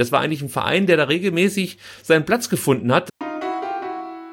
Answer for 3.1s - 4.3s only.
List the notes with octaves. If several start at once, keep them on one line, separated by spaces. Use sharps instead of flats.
D#4 F4
E4 F#4
F4 G4
E4 F#4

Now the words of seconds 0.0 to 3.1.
Das war eigentlich ein Verein, der da regelmäßig seinen Platz gefunden hat.